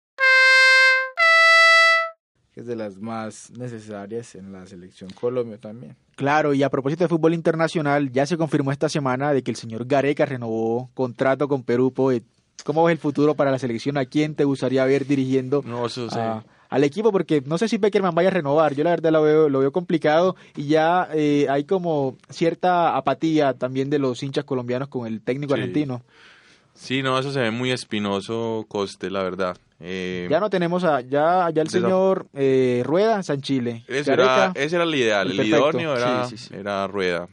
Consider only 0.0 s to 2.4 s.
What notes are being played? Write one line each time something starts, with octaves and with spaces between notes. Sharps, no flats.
C5
E5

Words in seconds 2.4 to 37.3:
que es de las más necesarias en la selección Colombia también. Claro, y a propósito de fútbol internacional, ya se confirmó esta semana de que el señor Gareca renovó contrato con Perú. ¿Cómo ves el futuro para la selección? ¿A quién te gustaría ver dirigiendo no, eso al equipo porque no sé si Beckerman vaya a renovar, yo la verdad lo veo, lo veo complicado y ya eh, hay como cierta apatía también de los hinchas colombianos con el técnico argentino. Sí, no, eso se ve muy espinoso, Coste, la verdad. Eh, ya no tenemos a, ya, ya el señor eh, Rueda en San Chile. Ese era, ese era el ideal, el, idóneo era, era Rueda.